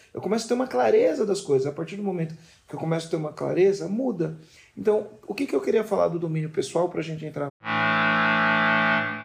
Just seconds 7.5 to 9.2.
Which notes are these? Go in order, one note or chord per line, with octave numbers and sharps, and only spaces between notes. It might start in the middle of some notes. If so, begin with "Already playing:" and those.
A2 E3 A3 D4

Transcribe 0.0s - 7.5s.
Eu começo a ter uma clareza das coisas. A partir do momento que eu começo a ter uma clareza, muda. Então, o que, que eu queria falar do domínio pessoal para a gente entrar a